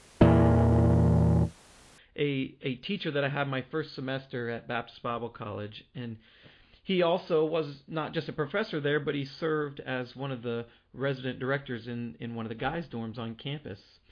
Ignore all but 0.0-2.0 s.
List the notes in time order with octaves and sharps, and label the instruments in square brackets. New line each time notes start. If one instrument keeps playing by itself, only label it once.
[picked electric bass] E2 A#2 E3